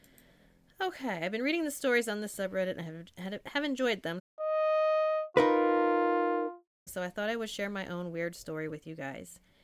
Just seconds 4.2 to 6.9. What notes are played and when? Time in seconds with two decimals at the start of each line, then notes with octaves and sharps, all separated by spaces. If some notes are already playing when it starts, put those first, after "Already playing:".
4.41 D#5
5.37 D#4 F4 A#4 B4